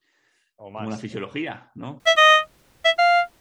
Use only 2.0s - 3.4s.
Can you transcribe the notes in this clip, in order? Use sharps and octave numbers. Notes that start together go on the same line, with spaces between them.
E5
D#5
E5
F5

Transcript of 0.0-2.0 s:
como la fisiología, ¿no?